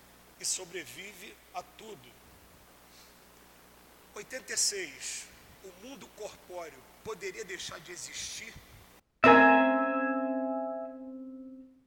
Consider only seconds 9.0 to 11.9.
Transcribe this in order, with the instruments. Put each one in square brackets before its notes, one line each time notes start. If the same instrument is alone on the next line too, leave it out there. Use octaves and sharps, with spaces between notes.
[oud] C4 C#4 A#4 [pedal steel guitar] E5 G#5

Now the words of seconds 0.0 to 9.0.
e sobrevive a tudo. 86. O mundo corpóreo poderia deixar de existir